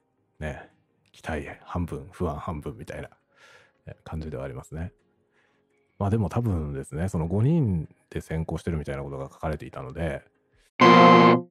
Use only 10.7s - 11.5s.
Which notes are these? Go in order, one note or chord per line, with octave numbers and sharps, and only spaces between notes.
B2 F3 A#3 C6